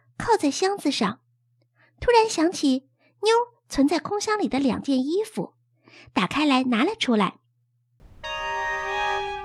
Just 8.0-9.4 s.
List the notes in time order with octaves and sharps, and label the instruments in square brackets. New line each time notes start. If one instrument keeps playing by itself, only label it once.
[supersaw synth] G4 [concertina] C#5 D#5 D#6 [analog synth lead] A#5
[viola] G#5